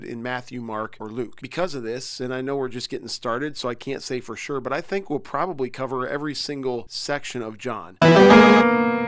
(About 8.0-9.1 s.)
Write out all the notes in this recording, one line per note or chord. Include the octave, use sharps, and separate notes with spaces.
E3 B3 E4
G3 B3 G4
G#3 A#3 G#4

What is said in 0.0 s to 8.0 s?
in Matthew, Mark, or Luke. Because of this, and I know we're just getting started, so I can't say for sure, but I think we'll probably cover every single section of John.